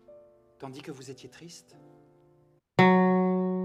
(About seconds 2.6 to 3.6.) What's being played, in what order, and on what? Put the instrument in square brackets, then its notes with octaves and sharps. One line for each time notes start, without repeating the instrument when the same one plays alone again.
[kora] F#3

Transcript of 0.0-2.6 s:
tandis que vous étiez triste?